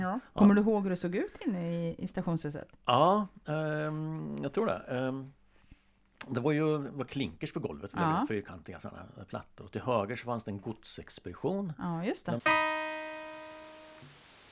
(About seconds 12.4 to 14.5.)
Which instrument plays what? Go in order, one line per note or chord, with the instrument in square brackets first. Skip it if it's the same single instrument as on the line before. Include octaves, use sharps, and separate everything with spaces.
[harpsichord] D#4 B5 D#6